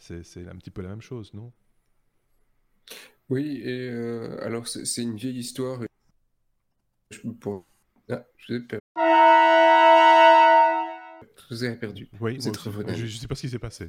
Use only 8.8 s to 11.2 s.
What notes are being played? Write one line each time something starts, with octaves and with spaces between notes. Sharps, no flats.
E4 E5 F#5 A#5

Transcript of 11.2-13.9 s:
vous ai perdu. Oui, je ne sais pas ce qui s'est passé.